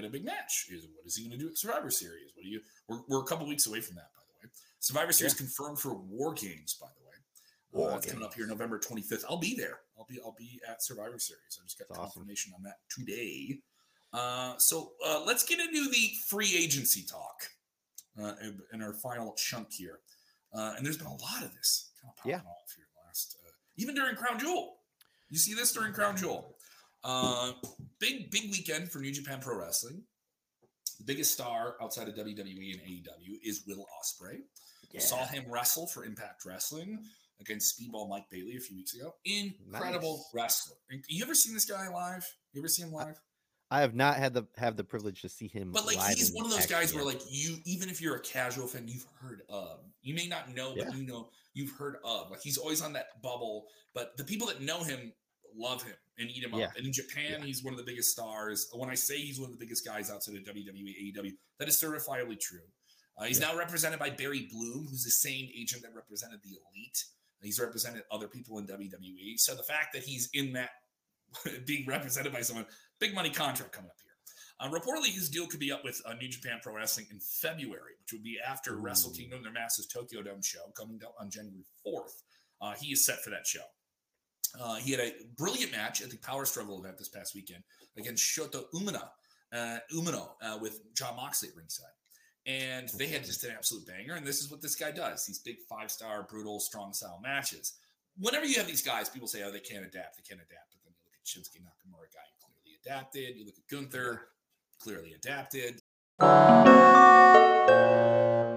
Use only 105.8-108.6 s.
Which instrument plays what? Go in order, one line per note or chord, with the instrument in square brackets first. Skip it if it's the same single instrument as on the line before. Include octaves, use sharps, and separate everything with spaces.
[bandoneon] D3 E3 F#3 [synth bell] E6
[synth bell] A#3
[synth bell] A#3 C4 C5 [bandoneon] F#4
[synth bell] D6
A4 D#5
[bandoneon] A#2 [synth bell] C5 G6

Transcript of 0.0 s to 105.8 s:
a big match? Is what is he going to do at Survivor Series? What do you? We're, we're a couple weeks away from that, by the way. Survivor Series yeah. confirmed for War Games, by the way. War uh, coming up here November 25th. I'll be there. I'll be I'll be at Survivor Series. I just got That's confirmation awesome. on that today. Uh, so uh, let's get into the free agency talk uh, in our final chunk here. Uh, and there's been a lot of this kind of popping yeah. off here last, uh, even during Crown Jewel. You see this during Crown Jewel. Uh, big, big weekend for New Japan Pro Wrestling. The biggest star outside of WWE and AEW is Will Ospreay. Yeah. Saw him wrestle for Impact Wrestling against Speedball Mike Bailey a few weeks ago. Incredible nice. wrestler. You ever seen this guy live? You ever see him live? I have not had the have the privilege to see him. But like he's one of those guys where like you, even if you're a casual fan, you've heard of. You may not know, but you know you've heard of. Like he's always on that bubble. But the people that know him love him and eat him yeah. up. And in Japan, yeah. he's one of the biggest stars. When I say he's one of the biggest guys outside of WWE, AEW, that is certifiably true. Uh, he's now represented by Barry Bloom, who's the same agent that represented the Elite. He's represented other people in WWE. So the fact that he's in that being represented by someone big money contract coming up here. Uh, reportedly, his deal could be up with uh, New Japan Pro Wrestling in February, which would be after Ooh. Wrestle Kingdom, their massive Tokyo Dome show, coming down on January 4th. Uh, he is set for that show. Uh, he had a brilliant match at the Power Struggle event this past weekend against Shota Umino, uh, Umino uh, with Jon Moxley at ringside. And they had just an absolute banger. And this is what this guy does these big five star, brutal, strong style matches. Whenever you have these guys, people say, oh, they can't adapt, they can't adapt. But then you look at Shinsuke Nakamura, guy who clearly adapted. You look at Gunther, clearly adapted.